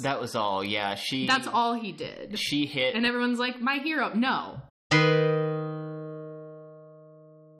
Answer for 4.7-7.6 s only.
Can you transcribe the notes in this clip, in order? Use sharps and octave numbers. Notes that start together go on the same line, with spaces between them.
D#3 B4 D#5 B5 C6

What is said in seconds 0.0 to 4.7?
That was all yeah she that's all he did. She hit and everyone's like my hero no.